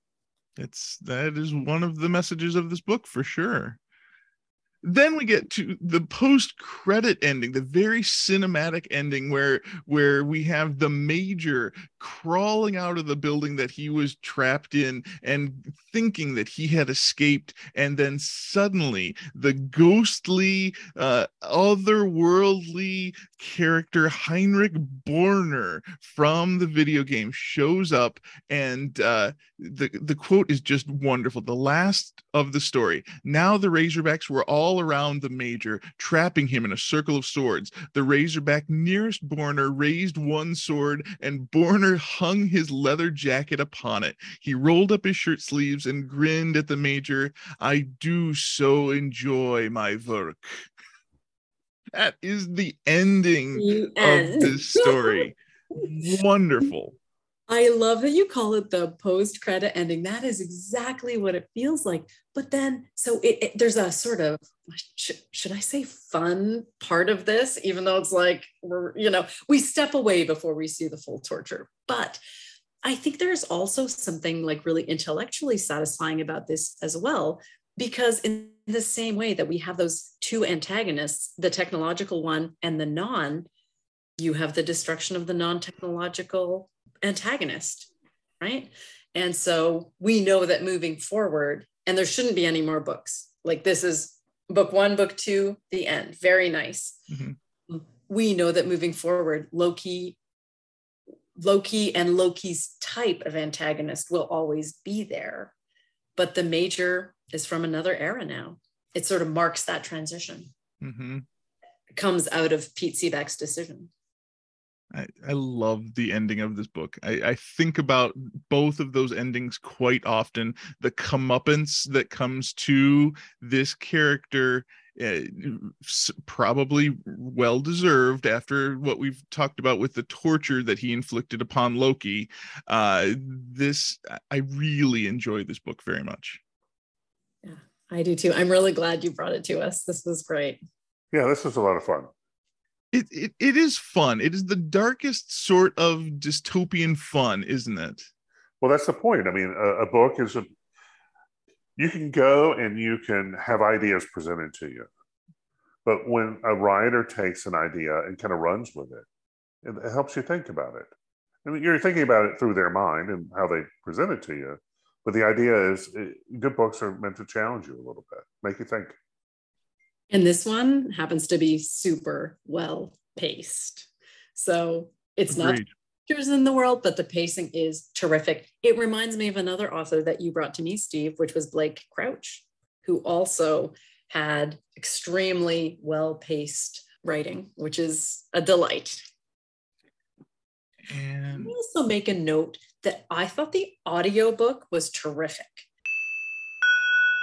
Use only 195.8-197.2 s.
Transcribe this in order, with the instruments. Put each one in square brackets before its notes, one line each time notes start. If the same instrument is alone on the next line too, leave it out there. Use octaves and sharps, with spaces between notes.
[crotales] E7
F#6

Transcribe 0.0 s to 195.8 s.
That's that is one of the messages of this book for sure. Then we get to the post-credit ending, the very cinematic ending where where we have the major crawling out of the building that he was trapped in and thinking that he had escaped and then suddenly the ghostly uh, otherworldly character Heinrich Boerner from the video game shows up and uh, the the quote is just wonderful. The last of the story now the razorbacks were all around the major trapping him in a circle of swords. The razorback nearest Boerner raised one sword and Boerner hung his leather jacket upon it. He rolled up his shirt sleeves and grinned at the major. I do so enjoy my work. That is the ending The of this story. Wonderful I love that you call it the post credit ending. That is exactly what it feels like. But then, so it, it- there's a sort of should, should I say fun part of this, even though it's like we're you know we step away before we see the full torture. But I think there's also something like really intellectually satisfying about this as well, because in the same way that we have those two antagonists, the technological one and the non, you have the destruction of the non-technological antagonist, right? And so we know that moving forward, and there shouldn't be any more books. Like this is book one, book two, the end. Very nice. Mhm. We know that moving forward, Loki, Loki and Loki's type of antagonist will always be there. But the major is from another era now. It sort of marks that transition. hmm comes out of Pete Sebeck's decision. I, I love the ending of this book. I, I think about both of those endings quite often. The comeuppance that comes to this character, uh, probably well deserved after what we've talked about with the torture that he inflicted upon Loki. Uh, this, I really enjoy this book very much. Yeah, I do too. I'm really glad you brought it to us. This was great. Yeah, this was a lot of fun. It, it, it is fun. It is the darkest sort of dystopian fun, isn't it? Well, that's the point. I mean, a, a book is a you can go and you can have ideas presented to you, but when a writer takes an idea and kind of runs with it, it, it helps you think about it. I mean, you're thinking about it through their mind and how they present it to you, but the idea is eh, good books are meant to challenge you a little bit, make you think. And this one happens to be super well paced. So it's not Agreed. pictures in the world, but the pacing is terrific. It reminds me of another author that you brought to me, Steve, which was Blake Crouch, who also had extremely well paced writing, which is a delight. And I also make a note that I thought the audiobook was terrific.